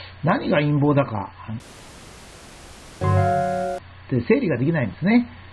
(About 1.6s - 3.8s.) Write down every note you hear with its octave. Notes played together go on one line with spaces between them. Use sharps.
G2 D3 F#3 C6
F5